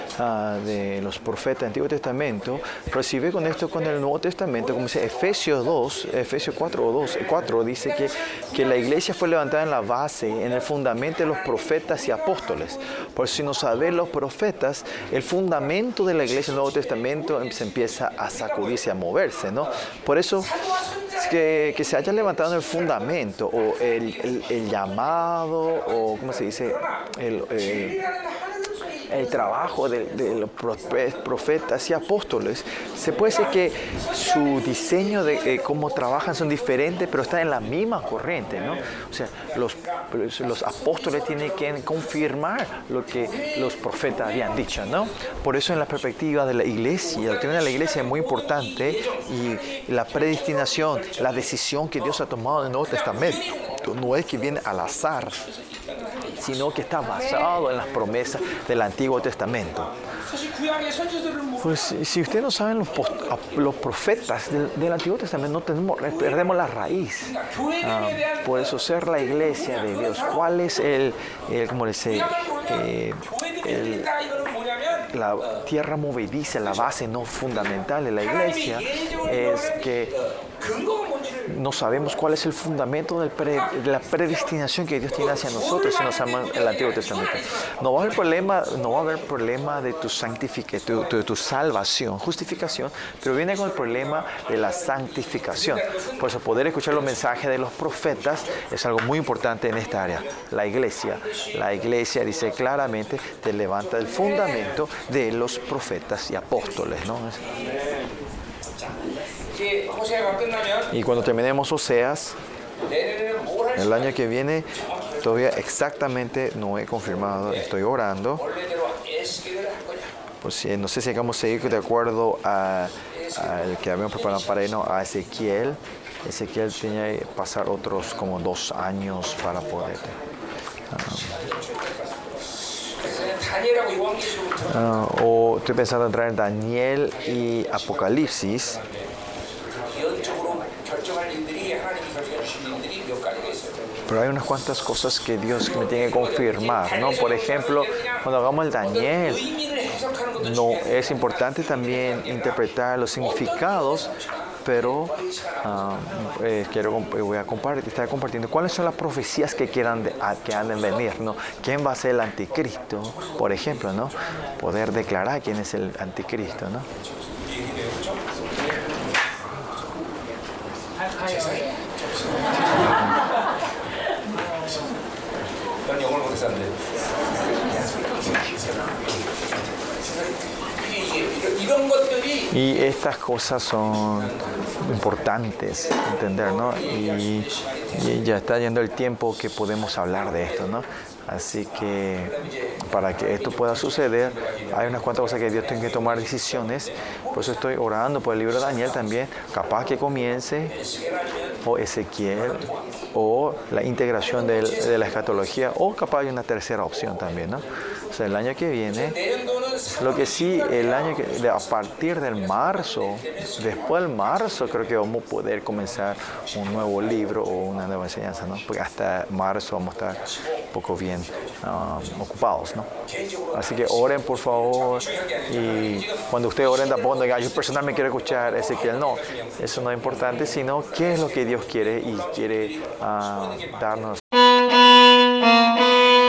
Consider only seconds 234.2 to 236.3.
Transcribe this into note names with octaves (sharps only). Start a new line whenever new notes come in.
B3
B3
A#3
B3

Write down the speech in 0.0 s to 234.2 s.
ah, de los profetas del Antiguo Testamento, recibe con esto con el Nuevo Testamento, como dice Efesios 2, Efesios 4 o 2, 4 dice que, que la iglesia fue levantada en la base, en el fundamento de los profetas y apóstoles. Por si no saben los profetas, el fundamento de la iglesia del Nuevo Testamento se empieza a sacudirse, a moverse, ¿no? Por eso que, que se haya levantado el fundamento o el, llamado o, ¿cómo se dice? El- el trabajo de, los profe- profetas y apóstoles, se puede decir que su diseño de eh, cómo trabajan son diferentes, pero están en la misma corriente, ¿no? O sea, los, los apóstoles tienen que confirmar lo que los profetas habían dicho, ¿no? Por eso en la perspectiva de la iglesia, la doctrina de la iglesia es muy importante y la predestinación, la decisión que Dios ha tomado en el Nuevo Testamento, no es que viene al azar, sino que está basado en las promesas del Antiguo Testamento. Pues eh, si ustedes no saben, los, profetas del, Antiguo Testamento no tenemos, eh, perdemos la raíz. Ah, por eso ser la iglesia de Dios. ¿Cuál es el, el como les eh, la tierra movediza, la base no fundamental de la iglesia? Es que no sabemos cuál es el fundamento de la predestinación que Dios tiene hacia nosotros si no sabemos el Antiguo Testamento. No va a haber problema, no va a haber problema de tu santificación, tu, tu- salvación, justificación, pero viene con el problema de la santificación. Por eso poder escuchar los mensajes de los profetas es algo muy importante en esta área. La iglesia, la iglesia dice claramente, te levanta el fundamento de los profetas y apóstoles. Y cuando terminemos Oseas, el año que viene, todavía exactamente no he confirmado, estoy orando. Pues, no sé si vamos a seguir de acuerdo al que habíamos preparado para irnos a Ezequiel. Ezequiel tenía que pasar otros como dos años para poder. Uh, o estoy pensando en traer Daniel y Apocalipsis. 기원적으로 결정할 일들이 하나님이 결정해 주신 일들이 몇 가지가 있어요. Pero hay unas cuantas cosas que Dios me tiene que confirmar, ¿no? Por ejemplo, cuando hagamos el Daniel, 의미를 해석하는 것도 No, 중요해요. es importante también interpretar los significados, pero ah, eh, quiero comp- voy a compartir, estar compartiendo cuáles son las profecías que quieran de- a- que han de venir, ¿no? ¿Quién va a ser el anticristo? Por ejemplo, ¿no? Poder declarar quién es el anticristo, ¿no? 난 영어를 못해서 안 돼. 이게 이런- 이런 것들이 Y estas cosas son importantes entender, ¿no? Y, y ya está yendo el tiempo que podemos hablar de esto, ¿no? Así que para que esto pueda suceder, hay unas cuantas cosas que Dios tiene que tomar decisiones. Por eso estoy orando por el libro de Daniel también. Capaz que comience o Ezequiel o la integración de, la escatología o capaz hay una tercera opción también, ¿no? O sea, el año que viene, lo que sí, el año que, a partir del marzo, después del marzo creo que vamos a poder comenzar un nuevo libro o una nueva enseñanza, ¿no? Porque hasta marzo vamos a estar un poco bien ah, ocupados, ¿no? Así que oren, por favor, y cuando ustedes oren tampoco digan, yo personalmente quiero escuchar Ezequiel, no, eso no es importante, sino qué es lo que Dios quiere y quiere ah, darnos